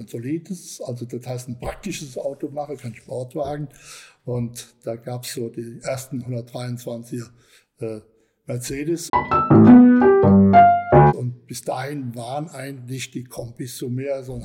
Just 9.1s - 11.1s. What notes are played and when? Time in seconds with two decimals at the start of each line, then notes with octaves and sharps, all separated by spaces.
9.13 B5
9.31 E6
9.50 A1
9.67 B3
10.01 G4
10.23 G2
10.53 F5
10.92 D2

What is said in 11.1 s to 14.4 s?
und bis dahin waren eigentlich die Kombis so mehr so ein